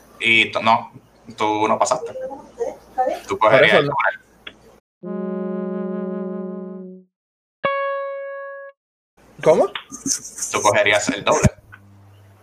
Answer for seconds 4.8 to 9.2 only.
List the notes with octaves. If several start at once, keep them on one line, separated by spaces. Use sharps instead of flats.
F#3 G#3
C#5 C#6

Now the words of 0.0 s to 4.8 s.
y tú- no, tú no pasaste. Tú cogerías, eso el doble.